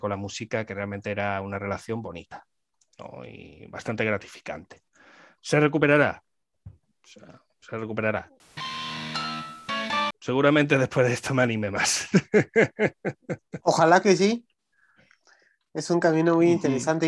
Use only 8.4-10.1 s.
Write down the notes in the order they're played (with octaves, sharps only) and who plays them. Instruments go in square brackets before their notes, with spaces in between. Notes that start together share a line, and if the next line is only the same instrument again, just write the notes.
[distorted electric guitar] D#2 C6
[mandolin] E6 F6
[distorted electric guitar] A3 [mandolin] C#4
[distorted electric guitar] G#3 D#4 [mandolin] D5 A5